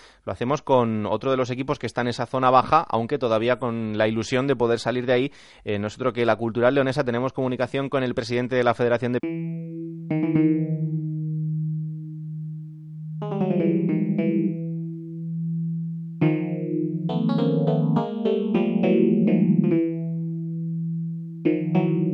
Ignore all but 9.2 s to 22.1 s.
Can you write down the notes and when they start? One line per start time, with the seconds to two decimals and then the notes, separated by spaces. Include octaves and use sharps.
9.23 E3
10.11 D#3
10.23 E3
10.35 D#3
13.22 G#3
13.31 G3
13.41 F#3
13.50 F3
13.60 E3
13.89 D#3
14.18 E3
16.21 D#3 F3
17.09 A3 B3
17.29 C#4
17.38 A#3 C4
17.67 A3 B3
17.96 G#3 A#3
18.25 G3 A3
18.54 F3 G3
18.83 E3 F#3
19.27 D#3 F3
19.64 F3
19.71 E3
21.45 D#3 F3
21.75 E3 F#3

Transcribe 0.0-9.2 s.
lo hacemos con otro de los equipos que está en esa zona baja, aunque todavía con la ilusión de poder salir de ahí. Eh, nosotros que la Cultural Leonesa tenemos comunicación con el presidente de la Federación de